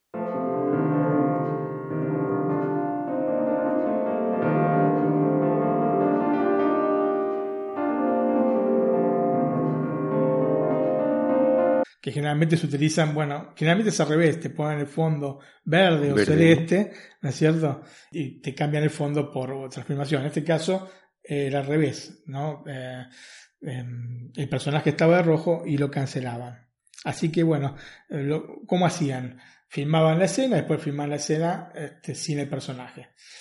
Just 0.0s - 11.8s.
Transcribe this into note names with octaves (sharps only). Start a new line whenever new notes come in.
F3 A3
C3
D3
D3
C3 D#3
D3 F3
D3
C3 D#3
C3 D#3
D#3
D3 F3
D#3 G3
D4 F4
C4 D#4
A#3 D4
D#4
A#3 D4
F4
C4 D#4
A3 C4
G3 A#3
G3
F3
D#3 G3
F3
G3
D3 F3
D3 F3
D#3 G3
A3 C4
F3 A3
G3 A#3
G3 A#3
D#4
A#3 D4
G4
D4 F4
G4
D4 F4
F4
D#4 G4
G4
D4 F4
A#3
C4
A#3 D4
A#3
A3 C4
G3 A#3
F3 A3
D3 F3
D3
C3 D#3
F3
C3 D#3
C3
D#3
D3
A3 C4
C4 D#4
F4
C4 D#4
A#3 D4
F4
C4 D#4
D4 F4